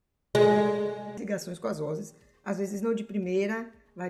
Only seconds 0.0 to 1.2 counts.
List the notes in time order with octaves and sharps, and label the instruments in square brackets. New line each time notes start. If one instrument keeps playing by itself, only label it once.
[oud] G#3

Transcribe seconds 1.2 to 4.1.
ligações com as vozes às vezes não de primeira, vai